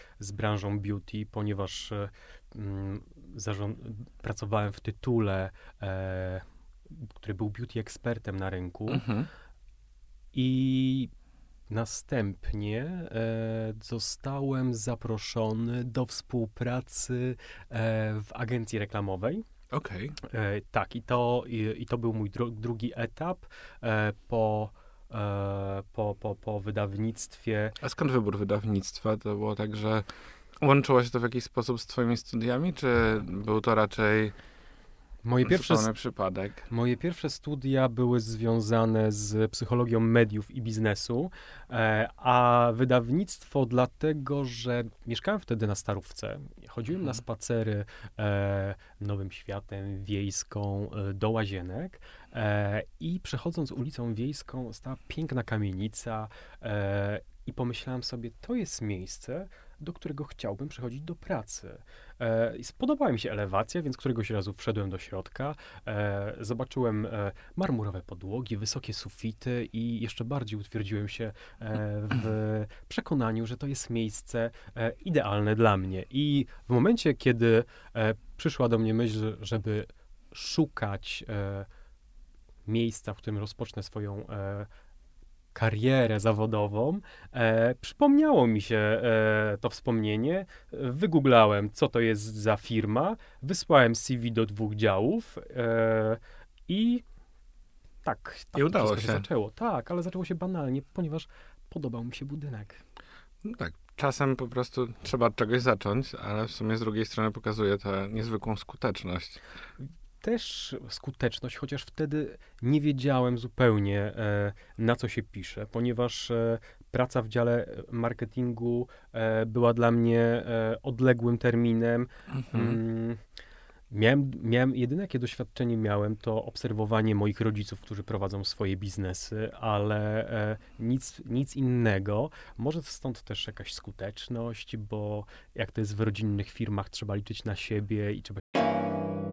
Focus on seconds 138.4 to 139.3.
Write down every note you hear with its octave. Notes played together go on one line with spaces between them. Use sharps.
G2 E3 A#3 C#4